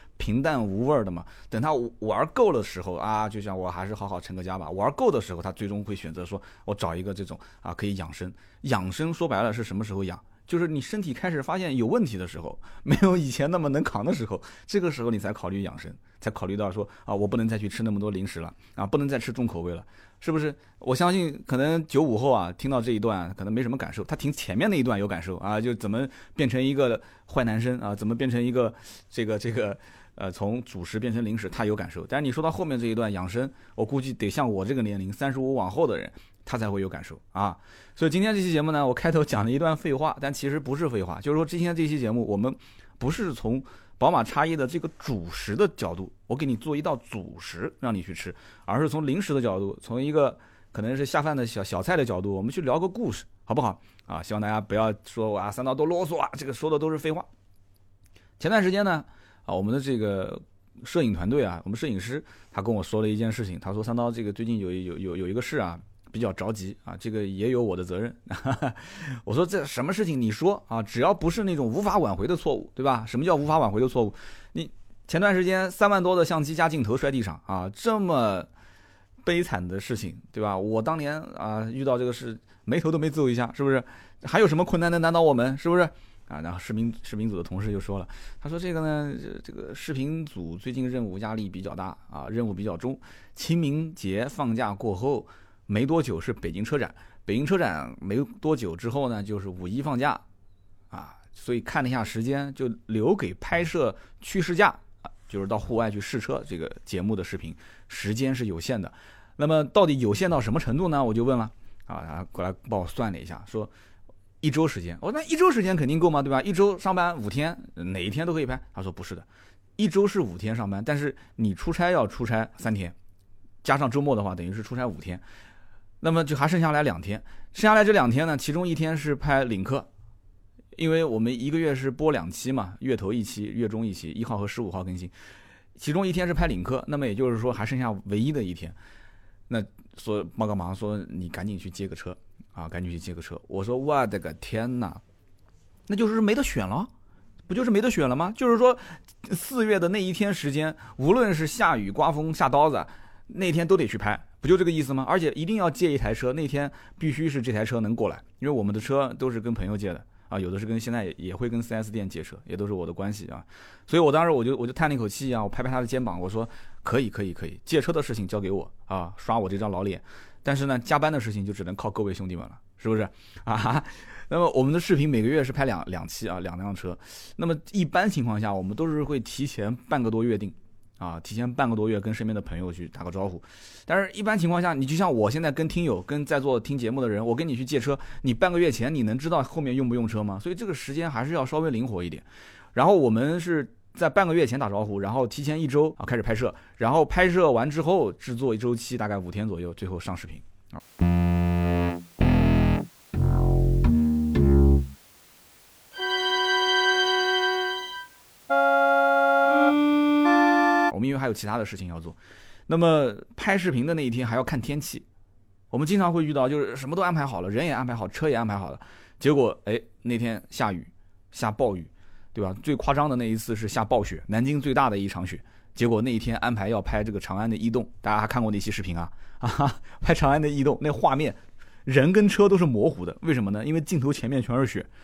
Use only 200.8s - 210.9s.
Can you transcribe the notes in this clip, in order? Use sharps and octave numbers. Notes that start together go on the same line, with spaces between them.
F2
E1
F1
D#2
C#2
F#4 B5 G6
C#4 F5
D4
F4 A5 D6